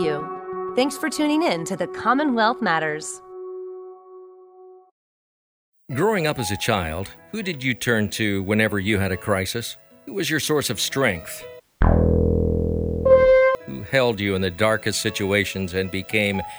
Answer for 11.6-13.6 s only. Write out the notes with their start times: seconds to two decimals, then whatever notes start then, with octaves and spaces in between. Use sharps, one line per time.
11.81 E1
13.06 C5